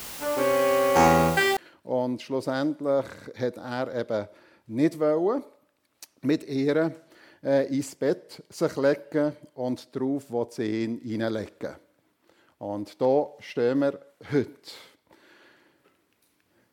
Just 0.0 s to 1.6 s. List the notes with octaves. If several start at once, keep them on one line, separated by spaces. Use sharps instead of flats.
D4
C3 C#4 G4
E2
G4